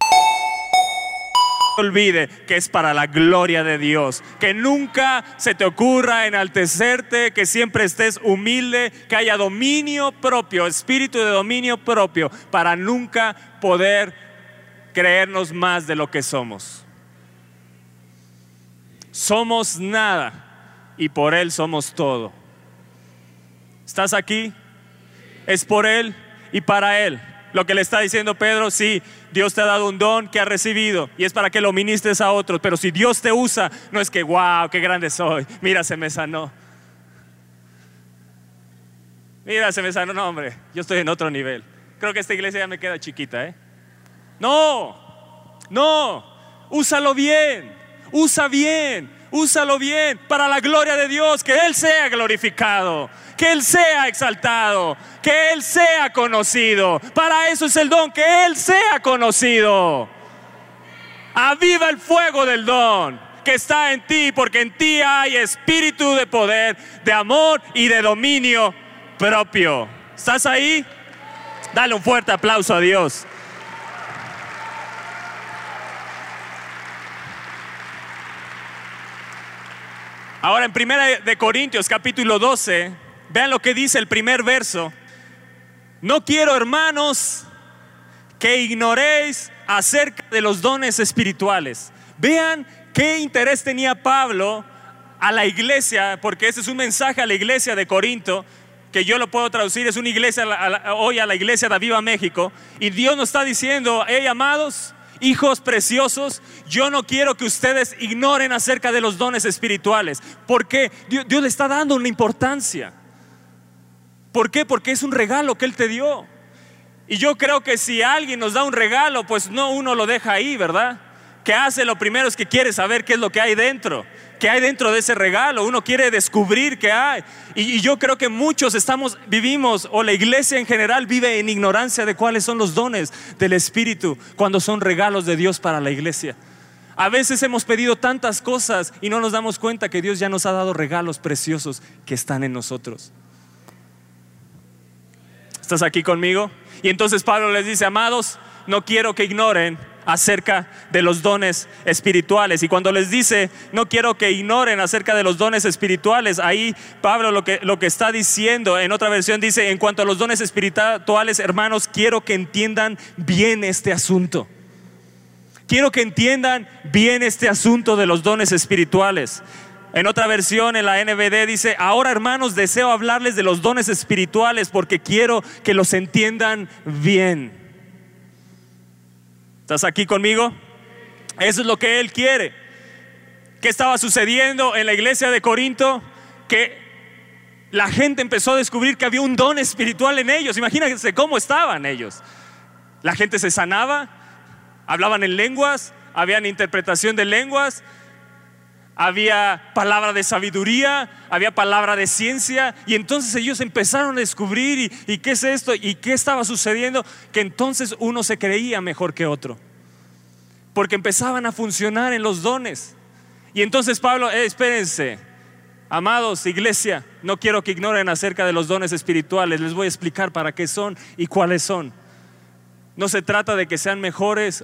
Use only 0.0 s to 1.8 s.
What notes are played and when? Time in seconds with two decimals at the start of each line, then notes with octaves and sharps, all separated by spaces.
0.01 A5
0.12 F#5
0.73 F#5
1.35 B5
1.60 B5